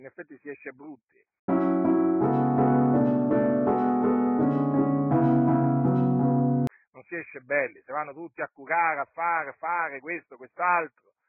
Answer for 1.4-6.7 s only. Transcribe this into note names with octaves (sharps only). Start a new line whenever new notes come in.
F#3 C#4 E4
F#3 C#4 E4
C#3 G#3 B3 F#4 A4
C#3 G#3 B3 F#4 A4
B2 A3 D4
B2 A3 D4
G#3 B3 F#4 A4
G#3 B3 F#4 A4
D3 G#3 C#4
D3 G#3 C#4
C#3 E3 B3 E4
C#3 E3 B3 E4
C#3 F#3 B3
C#3 F#3 B3